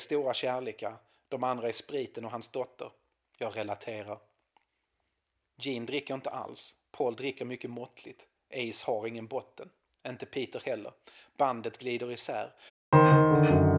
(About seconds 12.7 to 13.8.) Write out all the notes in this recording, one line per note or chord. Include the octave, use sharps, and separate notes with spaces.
D#3 C5
D#3
D3
F#2